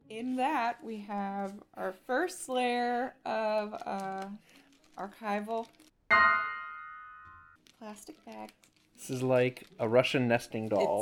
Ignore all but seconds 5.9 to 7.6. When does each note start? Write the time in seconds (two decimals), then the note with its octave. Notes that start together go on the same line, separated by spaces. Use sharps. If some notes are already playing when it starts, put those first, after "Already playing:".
6.11 C6 D#6 F6 F#6 A#6 C7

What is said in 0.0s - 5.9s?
In that, we have our first layer of uh, archival